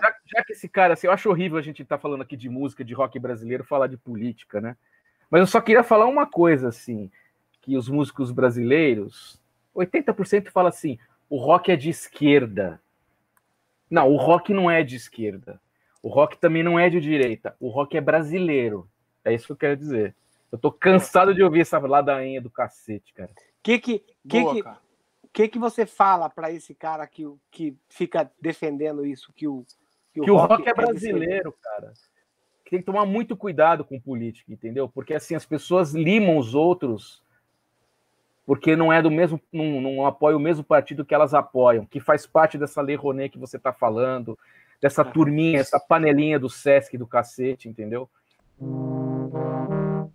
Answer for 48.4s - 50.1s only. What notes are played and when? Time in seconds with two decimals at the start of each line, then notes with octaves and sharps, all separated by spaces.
48.60 C3 D#3
49.31 C3 D#3
49.67 D#3 G3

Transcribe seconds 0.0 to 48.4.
Já, já que esse cara, assim, eu acho horrível a gente estar falando aqui de música, de rock brasileiro, falar de política, né? Mas eu só queria falar uma coisa, assim, que os músicos brasileiros, 80% fala assim, o rock é de esquerda. Não, o rock não é de esquerda. O rock também não é de direita. O rock é brasileiro. É isso que eu quero dizer. Eu tô cansado de ouvir essa ladainha do cacete, cara. Que que, que, Boa, que, cara. que que você fala pra esse cara que, que fica defendendo isso, que o, que o rock é de esquerda? brasileiro, cara. Que tem que tomar muito cuidado com política, entendeu? Porque assim as pessoas limam os outros porque não é do mesmo, não, não apoia o mesmo partido que elas apoiam, que faz parte dessa lei Rouanet que você tá falando, dessa turminha, essa panelinha do Sesc do cacete, entendeu?